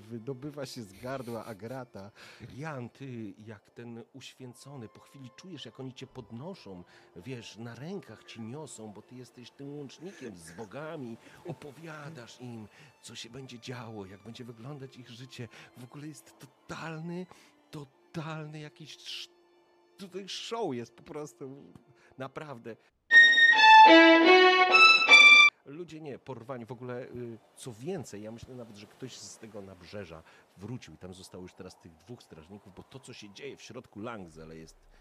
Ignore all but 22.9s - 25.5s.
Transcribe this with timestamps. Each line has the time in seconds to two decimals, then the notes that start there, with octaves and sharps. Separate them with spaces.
23.12 A#6
23.56 A5
23.87 E4
24.25 F#4
24.72 E6
25.09 D6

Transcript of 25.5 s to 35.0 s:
Ludzie nie, porwani. W ogóle, y, co więcej, ja myślę nawet, że ktoś z tego nabrzeża wrócił i tam zostało już teraz tych dwóch strażników, bo to, co się dzieje w środku Langzele jest